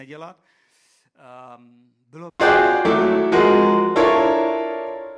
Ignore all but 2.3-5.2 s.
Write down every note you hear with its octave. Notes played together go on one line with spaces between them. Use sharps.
F4 F#4 G#4 D5 F#5 G5
F#3 A3 E4 D6
F3 G#3 F#4 A#4
D4 E4 F4 A4 A#4 C#5